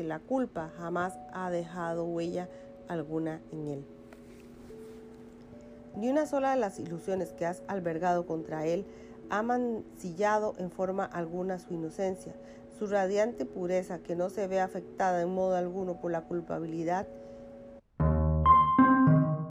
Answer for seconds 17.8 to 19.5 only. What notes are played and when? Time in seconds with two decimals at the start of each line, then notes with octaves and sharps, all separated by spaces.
18.00 D#2
18.46 C6
18.79 C4
19.07 D#3